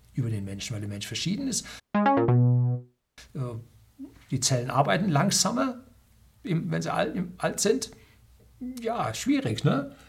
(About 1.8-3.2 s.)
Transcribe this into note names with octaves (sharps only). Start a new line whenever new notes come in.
G#3
C#4
A#2
B2